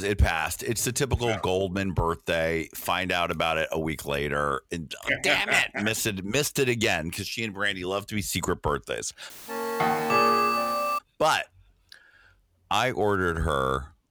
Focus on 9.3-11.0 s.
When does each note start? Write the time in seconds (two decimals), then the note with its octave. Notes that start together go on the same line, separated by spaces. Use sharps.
9.48 A#3 C#4 A5
9.80 D#2
10.10 A#2 G#4 D6
10.56 C4 D5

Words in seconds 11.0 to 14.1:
But I ordered her